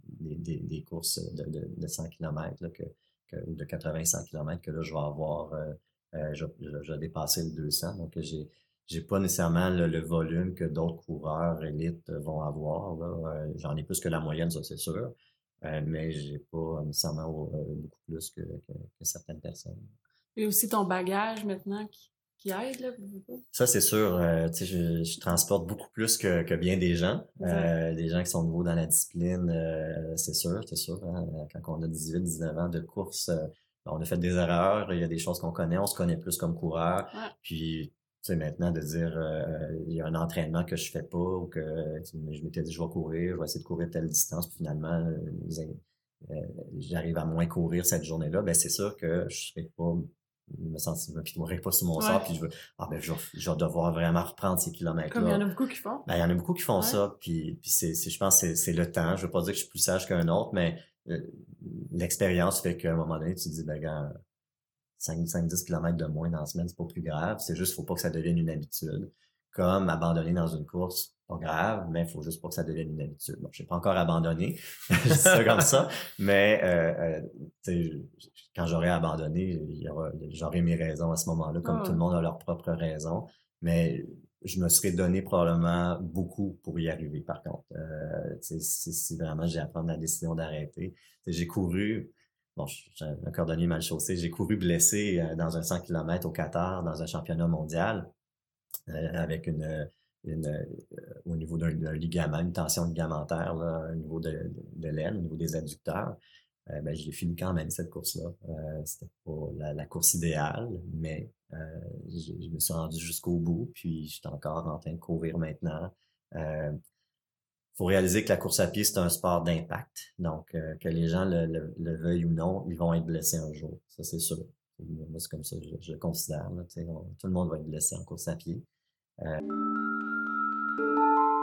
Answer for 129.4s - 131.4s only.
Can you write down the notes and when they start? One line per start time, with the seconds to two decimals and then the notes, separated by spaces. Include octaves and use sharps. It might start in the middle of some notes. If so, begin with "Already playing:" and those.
Already playing: A3 D4 G4
129.50 E6
129.76 F6
130.01 F6
130.27 E6
130.52 F6
130.69 F6
130.78 D4 A4 E6
130.97 A5
131.17 C6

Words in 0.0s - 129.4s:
des, des, courses de, de, 100 km là, que, ou de 80-100 km que là, je vais avoir, euh, euh, je, vais dépasser le 200. Donc, j'ai j'ai pas nécessairement le, volume que d'autres coureurs élites vont avoir. J'en ai plus que la moyenne, ça c'est sûr. Euh, mais j'ai pas nécessairement euh, beaucoup plus que, que, que, certaines personnes. Et aussi ton bagage maintenant qui, qui aide, là? Ça, c'est sûr. Euh, je, je, transporte beaucoup plus que, que bien des gens. Euh, des gens qui sont nouveaux dans la discipline, euh, c'est sûr, c'est sûr. Hein. Quand on a 18, 19 ans de course, on a fait des erreurs. Il y a des choses qu'on connaît. On se connaît plus comme coureur. Ouais. Puis, sais, maintenant, de dire, il y a un entraînement que je fais pas ou que je m'étais dit, je vais courir, je vais essayer de courir telle distance. Puis finalement, j'arrive à moins courir cette journée-là. Ben, c'est sûr que je serai pas me sentir, je ne pas sur mon Ouais. sort, puis je veux, ah ben, je vais, je vais devoir vraiment reprendre ces kilomètres-là. Comme il y en a beaucoup qui font. Ben, il y en a beaucoup qui font Ouais. ça, puis, puis c'est, c'est- je pense que c'est, c'est le temps. Je veux pas dire que je suis plus sage qu'un autre, mais euh, l'expérience fait qu'à un moment donné, tu te dis, ben, gars, 5, 5, 10 kilomètres de moins dans la semaine, c'est pas plus grave. C'est juste, faut pas que ça devienne une habitude. Comme abandonner dans une course, pas grave, mais il faut juste pas que ça devienne une habitude. Bon, j'ai pas encore abandonné, je dis ça comme ça, mais euh, euh, je- quand j'aurai abandonné, j'aurai mes raisons à ce moment-là, comme Ah tout le monde a leurs propres raisons. Mais je me serais donné probablement beaucoup pour y arriver, par contre. Euh, si, vraiment j'ai à prendre la décision d'arrêter. J'ai couru, bon, je suis un cordonnier mal chaussé, j'ai couru blessé dans un 100 km au Qatar, dans un championnat mondial, avec une, euh, au niveau d'un ligament, une tension ligamentaire au niveau de, de, l'aile, au niveau des adducteurs. Euh, ben, j'ai fini quand même cette course-là. Euh, C'était pas la, course idéale, mais je, je me suis rendu jusqu'au bout, puis je suis encore en train de courir maintenant. Euh, faut réaliser que la course à pied, c'est un sport d'impact. Donc, que les gens le, le, le veuillent ou non, ils vont être blessés un jour. Ça, c'est sûr. Moi, c'est comme ça, je, je le considère. Tout le monde va être blessé en course à pied.